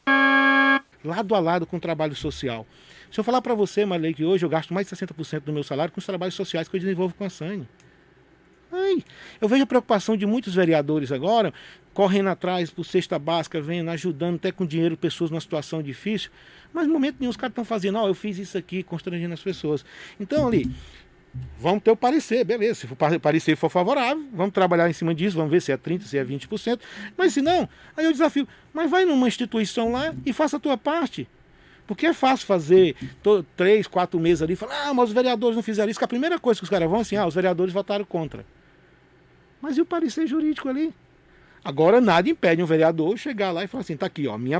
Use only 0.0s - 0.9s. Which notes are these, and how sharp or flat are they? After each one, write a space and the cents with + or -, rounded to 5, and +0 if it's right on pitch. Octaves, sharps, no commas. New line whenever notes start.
C#4 -30 D5 +0 G#5 -20